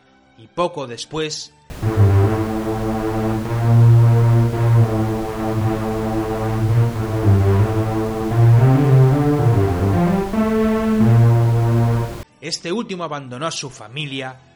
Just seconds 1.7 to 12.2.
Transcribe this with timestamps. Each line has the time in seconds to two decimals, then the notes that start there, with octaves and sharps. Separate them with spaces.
1.82 A2
1.96 G2
2.09 G2
2.23 A2
3.45 A#2
4.53 A#2
4.79 A2
5.61 A2
6.69 A#2
6.95 A2
7.09 A2
7.23 G2
7.40 G2
7.59 A2
8.31 A#2
8.58 C3
8.75 D3
8.85 C3
9.12 D3
9.39 A#2
9.52 G2
9.66 F2
9.79 G2
9.93 F3
10.06 G3
10.33 A3
11.00 A#2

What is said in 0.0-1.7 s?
y poco después,